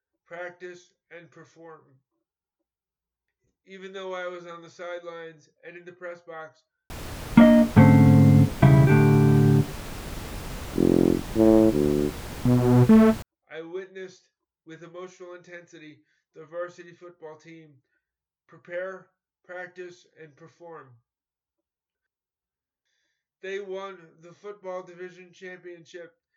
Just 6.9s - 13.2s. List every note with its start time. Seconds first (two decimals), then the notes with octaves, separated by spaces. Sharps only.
7.37 A#3 D4 D5 D#5
7.76 G#2 D3 A3 C4 C#4 C5
8.62 B1 E2 C#3 G3 E4
8.87 A2 D3 G4
10.76 F1
11.36 A2
11.72 D2
12.45 B2
12.89 A3